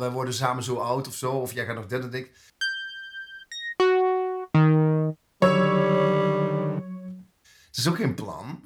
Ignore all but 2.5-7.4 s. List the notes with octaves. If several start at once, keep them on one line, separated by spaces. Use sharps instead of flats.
G6
A#6
F#4
D#3
D3 D#3 F#3 G3 C#5 E6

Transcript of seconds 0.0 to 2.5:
wij worden samen zo oud of zo, of jij gaat nog dit en ik.